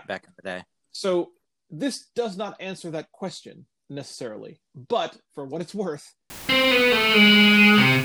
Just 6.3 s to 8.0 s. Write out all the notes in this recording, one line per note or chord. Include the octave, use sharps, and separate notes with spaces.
C4
B3
A3
G#3
C3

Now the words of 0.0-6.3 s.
back in the day. So this does not answer that question necessarily, but for what it's worth,